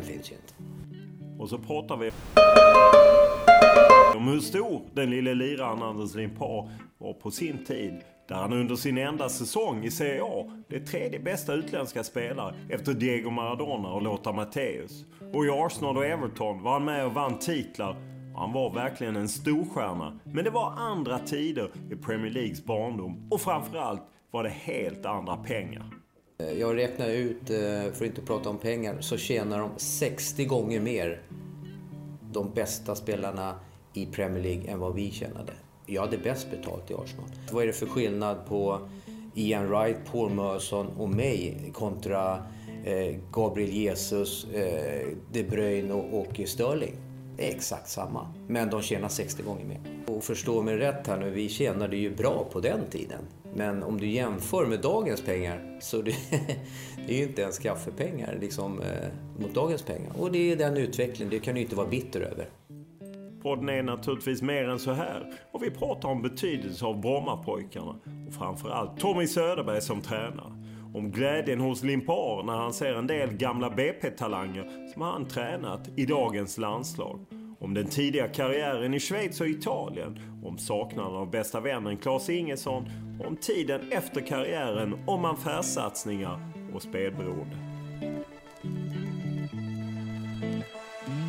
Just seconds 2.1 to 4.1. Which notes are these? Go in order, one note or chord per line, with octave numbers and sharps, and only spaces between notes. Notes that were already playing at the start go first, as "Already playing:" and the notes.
D#5
D#5
C5
D5
F5
D#5
D5
C5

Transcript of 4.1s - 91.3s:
om hur stor den lille liraren Anders Limpar var på sin tid. Där han under sin enda säsong i Serie A blev tredje bästa utländska spelare efter Diego Maradona och Lothar Matthäus. Och i Arsenal och Everton var han med och vann titlar han var verkligen en storstjärna. Men det var andra tider i Premier Leagues barndom och framförallt var det helt andra pengar. Eh, jag räknar ut, eh, för att inte prata om pengar, så tjänar de 60 gånger mer de bästa spelarna i Premier League än vad vi tjänade. Jag hade bäst betalt i Arsenal. Vad är det för skillnad på Ian Wright, Paul Merson och mig kontra eh, Gabriel Jesus, eh, De Bruyne och, och Sterling? Det är exakt samma. Men de tjänar 60 gånger mer. Och förstå mig rätt här nu, vi tjänade ju bra på den tiden. Men om du jämför med dagens pengar så det, det är ju inte ens kaffepengar liksom, eh, mot dagens pengar. Och det är den utvecklingen, det kan du inte vara bitter över. Podden är naturligtvis mer än så här och vi pratar om betydelsen av Brommapojkarna och framförallt Tommy Söderberg som tränare. Om glädjen hos Limpar när han ser en del gamla BP-talanger som han tränat i dagens landslag. Om den tidiga karriären i Schweiz och Italien. Om saknaden av bästa vännen Claes Ingesson. Om tiden efter karriären, om affärssatsningar och spelberoende.